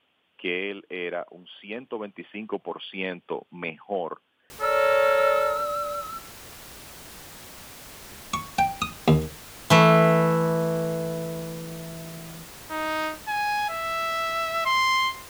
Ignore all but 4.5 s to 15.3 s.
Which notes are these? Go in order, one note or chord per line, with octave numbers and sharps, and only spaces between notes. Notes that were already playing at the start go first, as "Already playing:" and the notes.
A4 A#4 C#5 D5 E6
C#6
G5
D#6
D#2
E3 A3
D#4
G#5
E5
C6